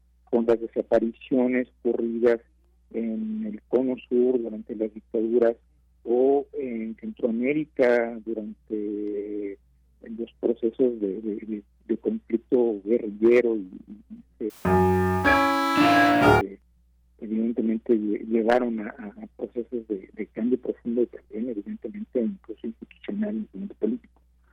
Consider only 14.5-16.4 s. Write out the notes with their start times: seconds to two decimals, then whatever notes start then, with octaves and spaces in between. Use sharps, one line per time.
14.65 F#2
15.24 C#4 E4 G#6 D7
15.77 D4 F4
16.21 D1 G#4 A#4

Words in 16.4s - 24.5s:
evidentemente llevaron a, procesos de, cambio profundo también evidentemente incluso institucional y político.